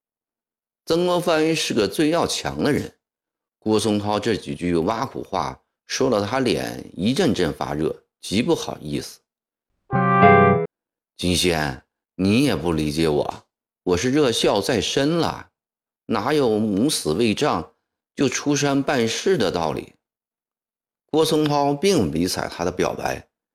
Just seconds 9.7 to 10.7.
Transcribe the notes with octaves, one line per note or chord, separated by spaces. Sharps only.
C3 F#3 F4 G4
G2 E3 G#4 F5